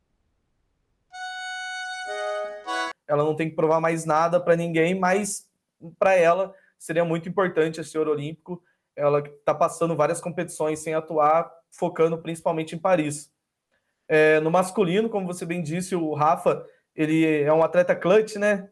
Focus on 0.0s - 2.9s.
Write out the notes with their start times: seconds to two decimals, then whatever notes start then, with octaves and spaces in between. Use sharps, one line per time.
1.13 F#5
2.08 G#4 D#5
2.67 E4 B4 C#5 F#5